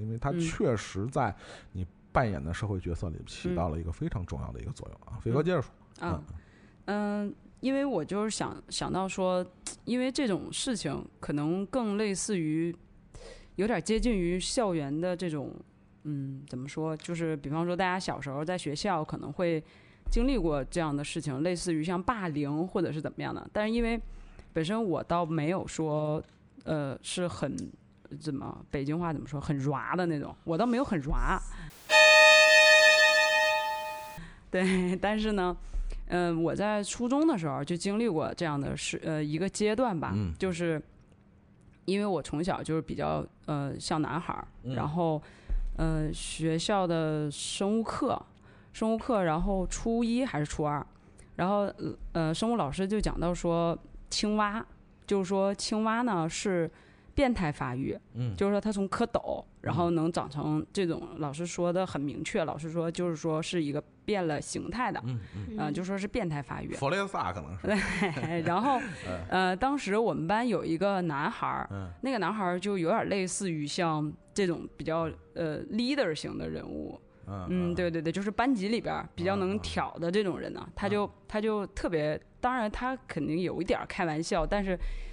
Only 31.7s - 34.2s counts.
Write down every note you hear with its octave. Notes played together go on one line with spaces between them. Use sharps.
D#5 A5